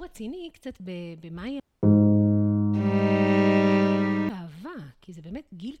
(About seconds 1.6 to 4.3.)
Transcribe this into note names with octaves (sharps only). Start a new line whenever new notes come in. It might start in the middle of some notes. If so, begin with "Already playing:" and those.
G#2
G3 D#4